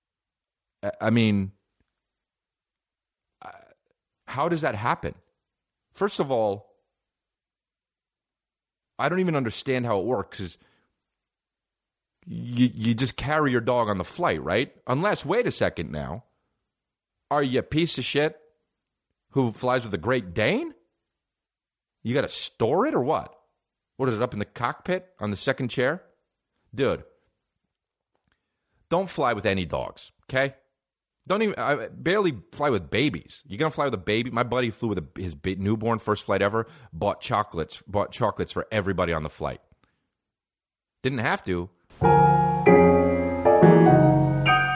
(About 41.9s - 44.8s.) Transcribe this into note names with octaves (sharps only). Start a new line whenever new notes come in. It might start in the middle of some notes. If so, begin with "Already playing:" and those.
D2 F3 A#4 G#5
F2 F3 C#4 G#4 B6 D7
F4 A4 D5 D#5 G#5
E3 F3 G#3 A#3 F#4
F#1 D#4 F#5
F#5 D#6 G6 C#7 D7 F7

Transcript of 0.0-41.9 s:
I, I mean, uh, how does that happen? First of all, I don't even understand how it works. Is you you just carry your dog on the flight, right? Unless, wait a second now, are you a piece of shit who flies with a Great Dane? You got to store it or what? What is it up in the cockpit on the second chair? dude, don't fly with any dogs, okay? Don't even I barely fly with babies. You're gonna fly with a baby. My buddy flew with a, his newborn first flight ever. Bought chocolates. Bought chocolates for everybody on the flight. Didn't have to,